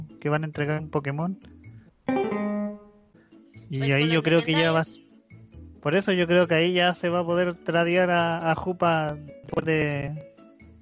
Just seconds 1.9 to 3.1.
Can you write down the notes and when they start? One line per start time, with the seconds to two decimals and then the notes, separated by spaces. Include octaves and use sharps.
2.09 C4
2.16 G4
2.24 A3
2.31 G#3